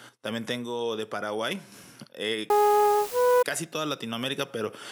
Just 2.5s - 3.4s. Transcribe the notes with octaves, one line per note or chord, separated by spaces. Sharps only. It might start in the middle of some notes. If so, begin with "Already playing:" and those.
Already playing: G#4
B4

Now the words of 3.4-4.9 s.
casi toda Latinoamérica, pero